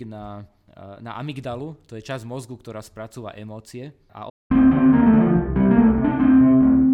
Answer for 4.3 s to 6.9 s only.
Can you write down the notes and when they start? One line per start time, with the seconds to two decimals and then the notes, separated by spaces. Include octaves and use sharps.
4.51 D2 C4
4.71 D3 C4
4.92 D2 A#3
5.06 A3
5.13 D3
5.20 F3
5.35 C2
5.56 C3 G3
5.71 A#3
5.77 C2 A3
5.98 C3
6.04 D4
6.19 D2 C4
6.40 C3
6.61 D2